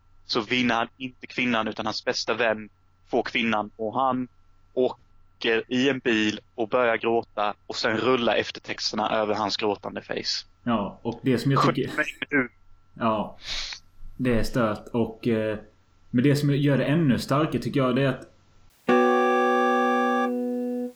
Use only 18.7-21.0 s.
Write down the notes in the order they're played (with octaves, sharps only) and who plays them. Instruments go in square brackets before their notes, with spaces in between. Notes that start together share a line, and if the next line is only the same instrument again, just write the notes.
[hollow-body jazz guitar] B3 F#4 [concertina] C#5 G5 D6